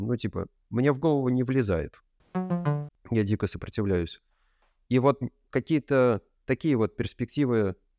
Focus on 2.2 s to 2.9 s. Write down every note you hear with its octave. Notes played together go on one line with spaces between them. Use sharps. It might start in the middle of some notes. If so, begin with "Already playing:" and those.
F#3
F3
D3